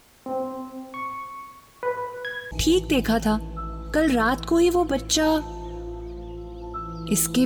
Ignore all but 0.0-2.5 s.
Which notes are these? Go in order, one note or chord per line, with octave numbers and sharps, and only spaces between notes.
C4
C#6
B4
G#6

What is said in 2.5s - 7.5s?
ठीक देखा था। कल रात को ही वो बच्चा। इसके